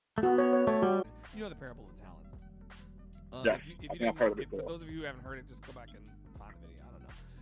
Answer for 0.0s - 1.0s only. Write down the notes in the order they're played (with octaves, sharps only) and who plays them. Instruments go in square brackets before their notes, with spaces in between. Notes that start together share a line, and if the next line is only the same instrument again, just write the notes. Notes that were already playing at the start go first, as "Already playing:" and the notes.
[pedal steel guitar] A3
[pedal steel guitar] B3 [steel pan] F#4
[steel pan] C#5
C#5
[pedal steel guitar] A3 [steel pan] C#5
[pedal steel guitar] G3 [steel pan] F#4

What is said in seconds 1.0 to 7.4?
In. You know the parable of the talents. Um, Yes, if you, if you I've heard of didn't- it if- those of you who haven't heard it, just go back and find the video. I don't know,